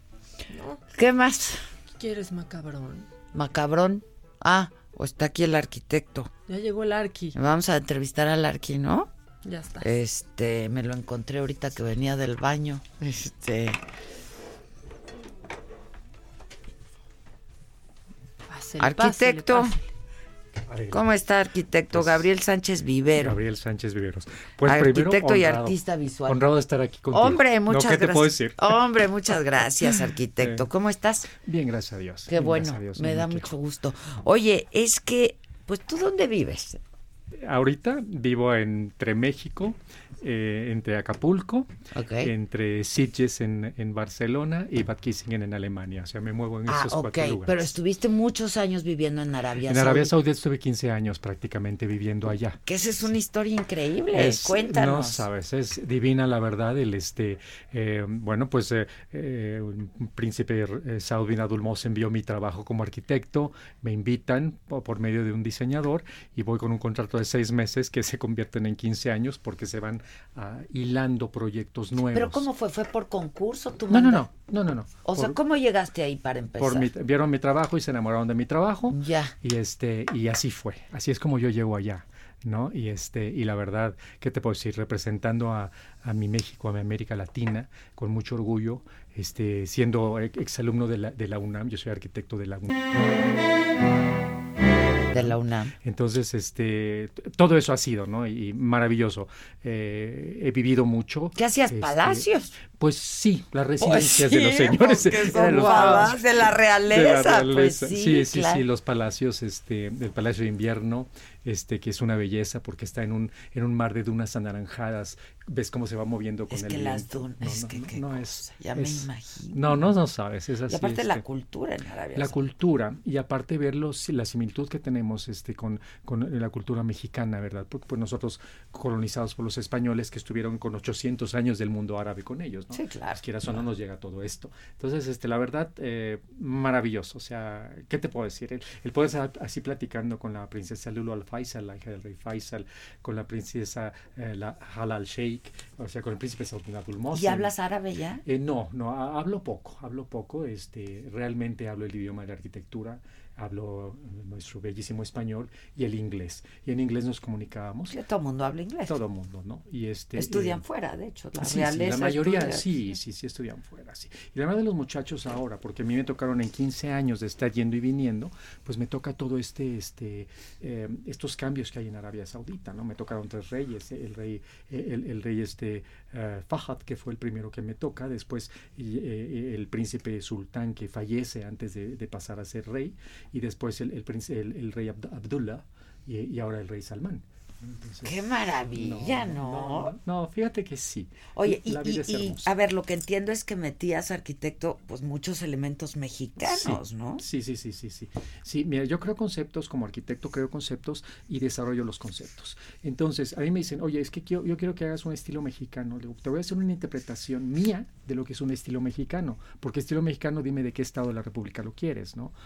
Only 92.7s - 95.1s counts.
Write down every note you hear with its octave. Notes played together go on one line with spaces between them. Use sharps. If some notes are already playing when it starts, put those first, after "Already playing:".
Already playing: C4
B2 A3
E4
E2 B2 G3 B3
D2 C3 G3 E4